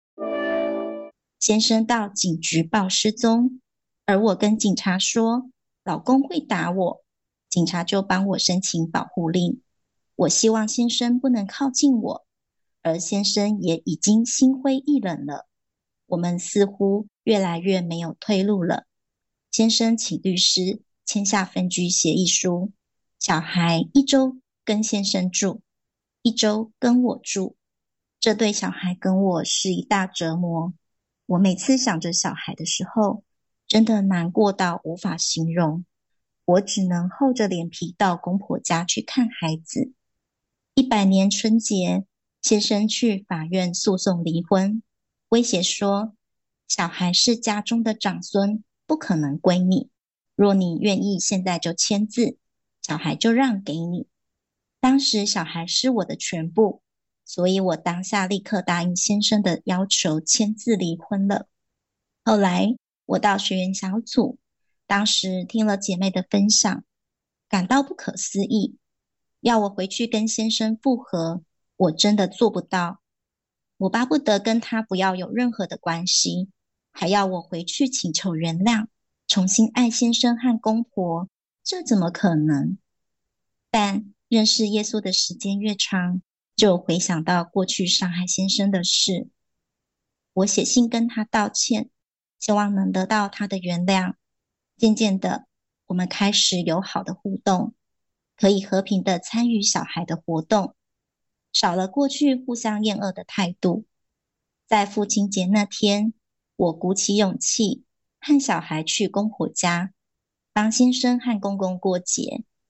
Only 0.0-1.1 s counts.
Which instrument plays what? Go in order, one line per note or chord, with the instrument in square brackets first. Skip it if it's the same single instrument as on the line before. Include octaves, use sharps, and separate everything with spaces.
[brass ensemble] A3 C#4 E4 G4 D5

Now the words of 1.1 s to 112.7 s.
先生到警局报失踪，而我跟警察说老公会打我，警察就帮我申请保护令。我希望先生不能靠近我，而先生也已经心灰意冷了。我们似乎越来越没有退路了。先生请律师签下分居协议书，小孩一周跟先生住，一周跟我住。这对小孩跟我是一大折磨。我每次想着小孩的时候，真的难过到无法形容。我只能厚着脸皮到公婆家去看孩子。一百年春节，先生去法院诉讼离婚，威胁说小孩是家中的长孙，不可能归你。若你愿意现在就签字，小孩就让给你。当时小孩是我的全部。所以我当下立刻答应先生的要求，签字离婚了。后来我到学员小组，当时听了姐妹的分享，感到不可思议。要我回去跟先生复合，我真的做不到。我巴不得跟他不要有任何的关系，还要我回去请求原谅，重新爱先生和公婆，这怎么可能？但认识耶稣的时间越长，就回想到过去伤害先生的事，我写信跟他道歉，希望能得到他的原谅。渐渐的，我们开始有好的互动，可以和平的参与小孩的活动，少了过去互相厌恶的态度。在父亲节那天，我鼓起勇气和小孩去公婆家，帮先生和公公过节。